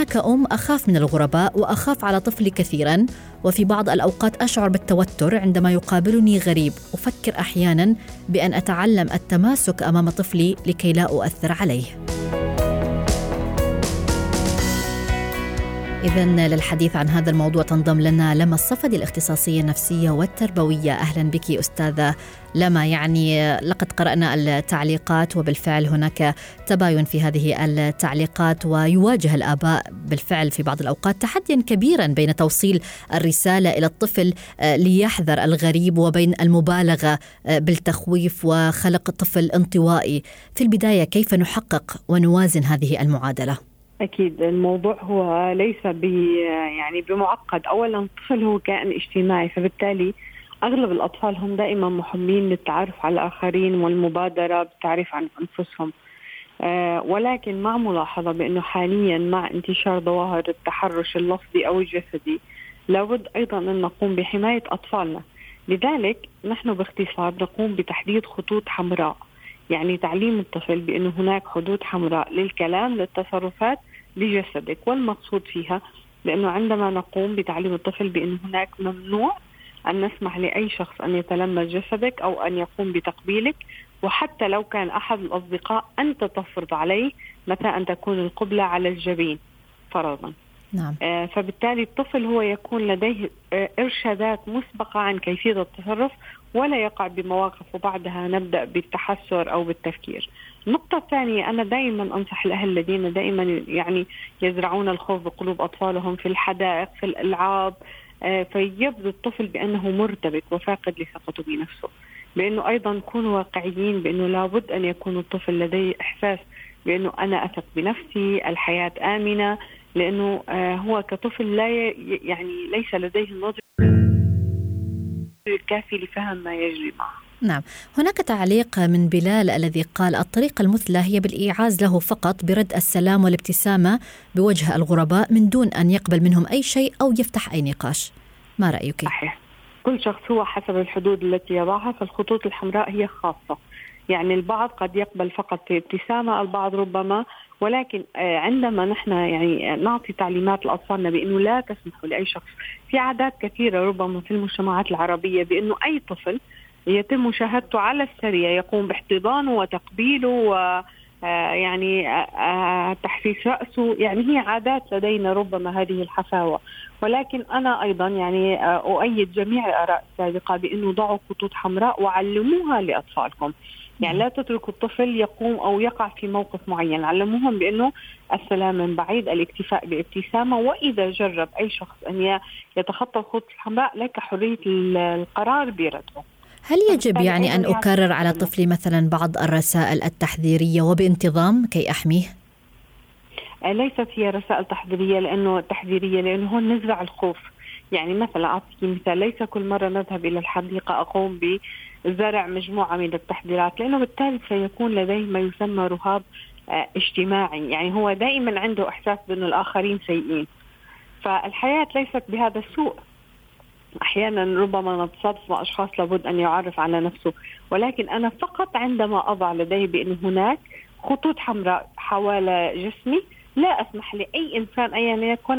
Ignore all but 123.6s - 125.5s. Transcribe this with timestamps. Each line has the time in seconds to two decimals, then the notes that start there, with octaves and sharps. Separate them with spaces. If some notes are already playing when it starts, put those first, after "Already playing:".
123.79 F#2 A2 E3